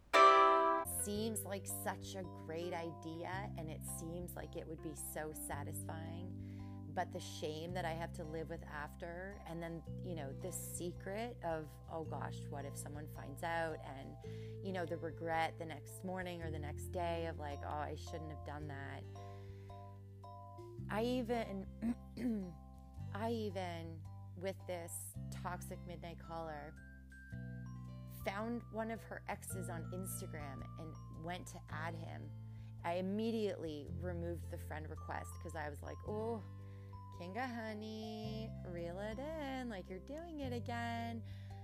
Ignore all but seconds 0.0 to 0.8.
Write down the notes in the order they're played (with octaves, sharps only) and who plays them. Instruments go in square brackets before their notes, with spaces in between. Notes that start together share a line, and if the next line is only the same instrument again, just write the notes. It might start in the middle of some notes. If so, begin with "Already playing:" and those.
[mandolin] C4 E4 G4 D5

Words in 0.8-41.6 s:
seems like such a great idea and it seems like it would be so satisfying. But the shame that I have to live with after, and then, you know, the secret of, oh gosh, what if someone finds out? And, you know, the regret the next morning or the next day of like, oh, I shouldn't have done that I even, I even, with this toxic midnight caller, found one of her exes on Instagram and went to add him. I immediately removed the friend request because I was like, oh, Kinga honey, reel it in, like you're doing it again.